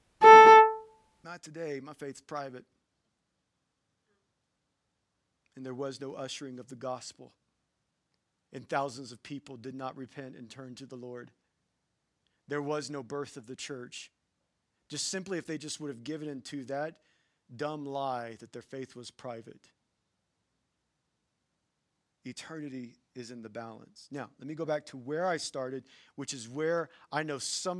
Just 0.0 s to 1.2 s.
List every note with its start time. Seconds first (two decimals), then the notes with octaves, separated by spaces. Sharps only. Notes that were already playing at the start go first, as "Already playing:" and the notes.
0.23 A4